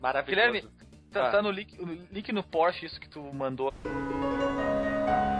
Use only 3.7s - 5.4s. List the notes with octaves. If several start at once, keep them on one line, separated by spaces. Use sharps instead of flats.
C#3 B4
C#3
C#5
B3 B4
C#5
C#2 D#5
B3 D#5
C#2 F#5